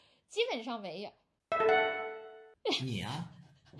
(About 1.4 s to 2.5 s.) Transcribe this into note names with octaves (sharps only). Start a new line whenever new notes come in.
E5
A4
F#5